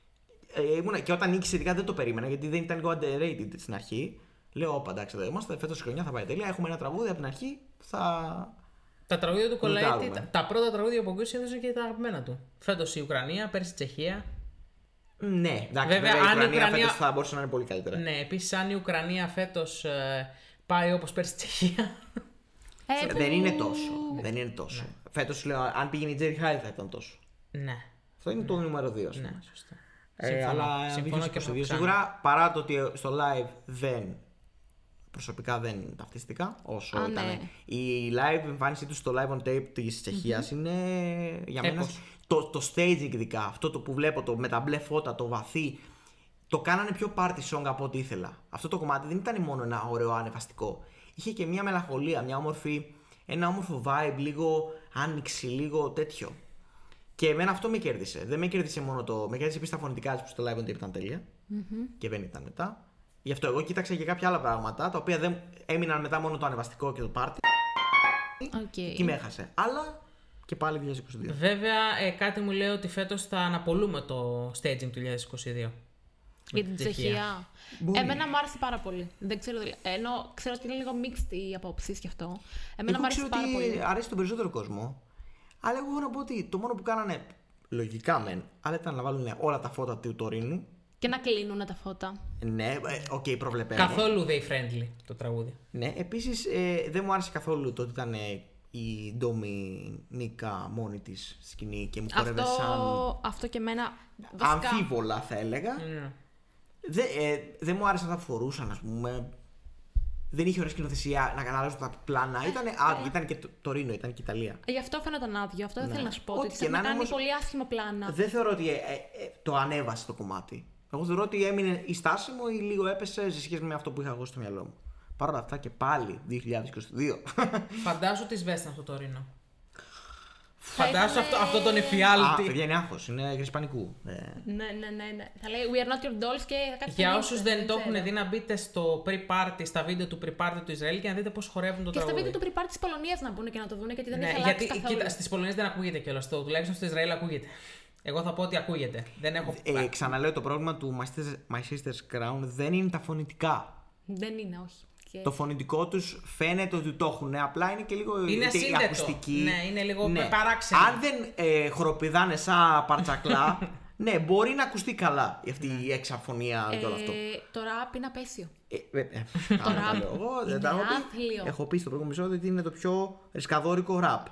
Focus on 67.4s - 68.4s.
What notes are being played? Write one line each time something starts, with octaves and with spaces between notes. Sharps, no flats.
A#5
C6
C#6
G#5